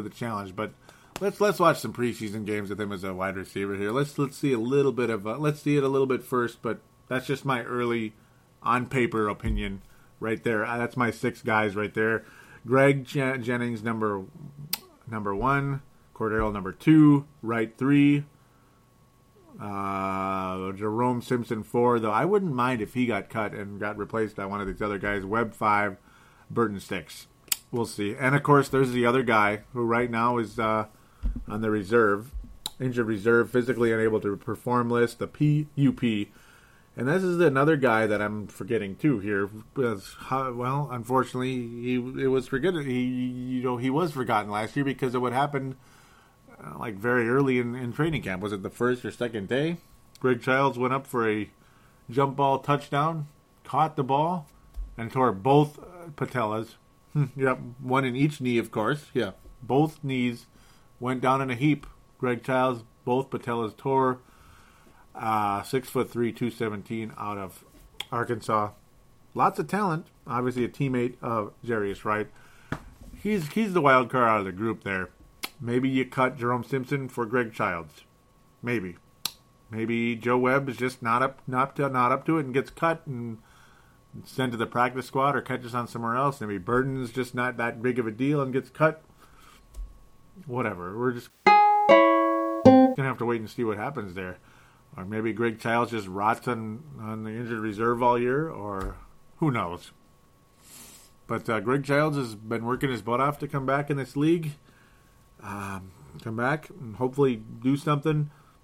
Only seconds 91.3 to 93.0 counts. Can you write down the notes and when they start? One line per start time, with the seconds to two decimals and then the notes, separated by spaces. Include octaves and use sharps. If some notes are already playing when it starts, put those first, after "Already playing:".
91.46 G#4
91.89 E4 C#5
92.65 C4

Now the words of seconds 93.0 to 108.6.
gonna have to wait and see what happens there, or maybe Greg Childs just rots on on the injured reserve all year, or who knows. But uh, Greg Childs has been working his butt off to come back in this league. Um, come back and hopefully do something.